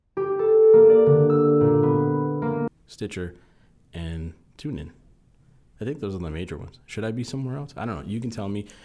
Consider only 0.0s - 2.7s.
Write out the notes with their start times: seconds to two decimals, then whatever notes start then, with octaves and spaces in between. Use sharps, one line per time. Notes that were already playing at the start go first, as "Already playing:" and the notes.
0.17 G4
0.39 A4
0.73 A#3
0.89 D5
1.06 D3
1.30 E6
1.61 A#2
1.83 B3
2.42 A#3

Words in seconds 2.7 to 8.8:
Stitcher, and TuneIn. I think those are the major ones. Should I be somewhere else? I don't know. You can tell me.